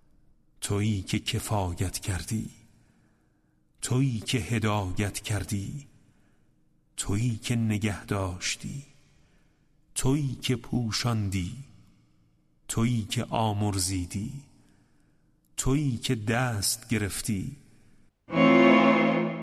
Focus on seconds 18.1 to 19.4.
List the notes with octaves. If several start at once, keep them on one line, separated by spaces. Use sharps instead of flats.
E3 A3 C4 D#4 F4 C#5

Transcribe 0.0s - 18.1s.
تویی که کفایت کردی تویی که هدایت کردی تویی که نگه داشتی تویی که پوشاندی تویی که آمرزیدی تویی که دست گرفتی